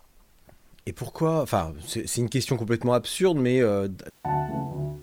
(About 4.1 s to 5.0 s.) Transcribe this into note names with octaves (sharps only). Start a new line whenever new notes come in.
D2 F#5 A5
C#3 E3 A3
D2